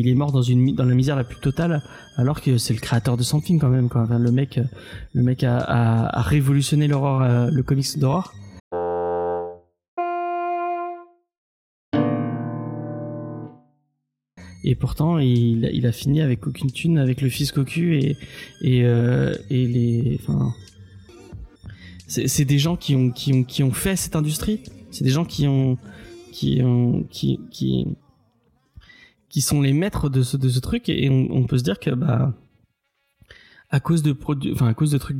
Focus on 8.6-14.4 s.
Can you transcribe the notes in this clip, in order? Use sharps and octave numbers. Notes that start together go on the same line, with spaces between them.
F2
F4
A#2 D3 D#3 B3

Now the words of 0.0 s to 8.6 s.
il est mort dans la misère la plus totale alors que c'est le créateur de Something quand même le mec le mec a, révolutionné l'horreur euh, le comics d'horreur.